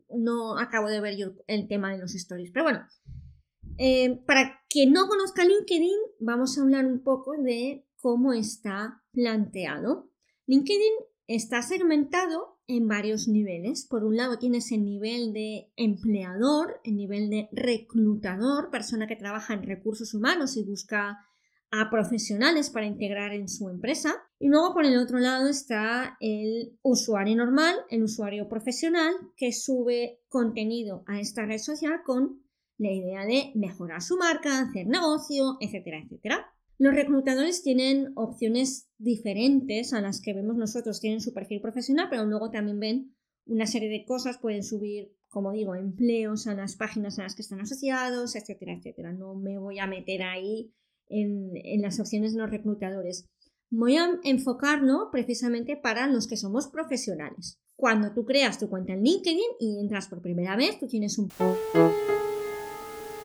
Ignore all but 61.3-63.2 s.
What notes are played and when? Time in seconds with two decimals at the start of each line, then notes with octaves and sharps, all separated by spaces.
61.40 F#3 A4
61.75 E3 G#4
62.08 G#4